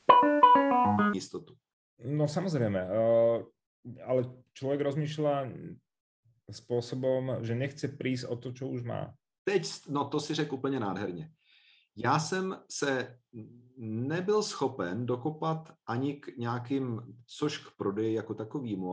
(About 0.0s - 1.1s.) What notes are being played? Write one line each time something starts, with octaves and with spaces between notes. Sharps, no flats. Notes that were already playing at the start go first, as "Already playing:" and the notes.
B4
D4
B4
C#4
B3
G#2
G#3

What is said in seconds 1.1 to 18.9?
jistotu. No samozrejme, uh, ale človek rozmýšľa spôsobom, že nechce prísť o to, čo už má. Teď, no to si řekl úplně nádherně. Já jsem se nebyl schopen dokopat ani k nějakým, což k prodeji jako takovýmu,